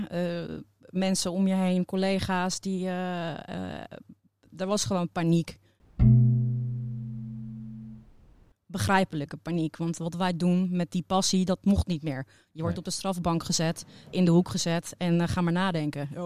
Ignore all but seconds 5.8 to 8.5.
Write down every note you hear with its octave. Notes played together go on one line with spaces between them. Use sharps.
B2 A3